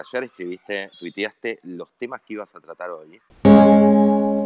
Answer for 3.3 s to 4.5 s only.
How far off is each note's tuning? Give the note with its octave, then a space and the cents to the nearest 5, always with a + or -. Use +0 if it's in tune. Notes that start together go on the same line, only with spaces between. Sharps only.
G#3 +5 C#4 -10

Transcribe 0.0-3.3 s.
ayer escribiste, tuiteaste los temas que ibas a tratar hoy.